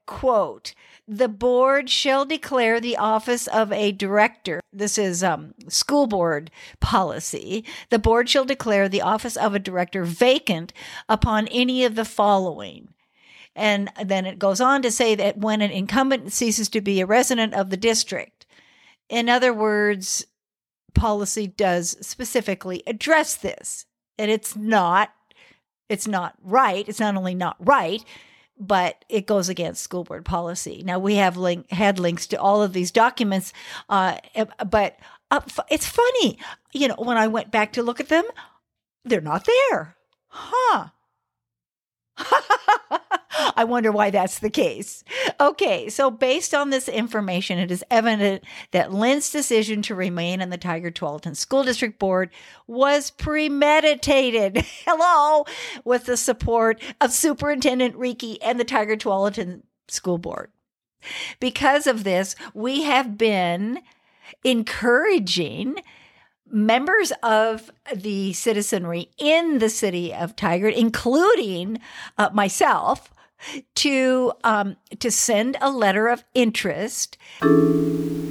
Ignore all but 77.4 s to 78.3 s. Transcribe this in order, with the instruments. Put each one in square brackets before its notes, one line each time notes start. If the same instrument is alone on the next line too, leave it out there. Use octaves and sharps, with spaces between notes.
[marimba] E3 C#4 D4 E4 G#4 A4